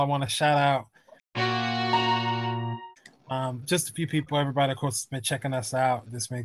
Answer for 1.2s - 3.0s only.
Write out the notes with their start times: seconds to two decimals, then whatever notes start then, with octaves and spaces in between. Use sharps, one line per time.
1.37 A#2 F#4
1.93 A#5